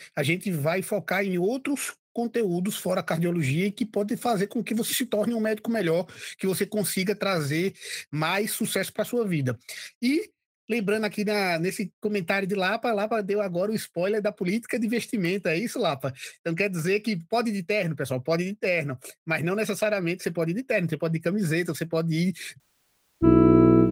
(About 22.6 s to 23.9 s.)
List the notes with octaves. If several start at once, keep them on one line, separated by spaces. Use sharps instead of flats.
B1 E4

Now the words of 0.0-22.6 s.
a gente vai focar em outros conteúdos fora cardiologia que pode fazer com que você se torne um médico melhor, que você consiga trazer mais sucesso para sua vida. E lembrando aqui na, nesse comentário de Lapa, Lapa deu agora o spoiler da política de vestimenta, é isso, Lapa? Então quer dizer que pode ir de terno, pessoal, pode ir de terno, mas não necessariamente você pode ir de terno, você pode ir de camiseta, você pode ir de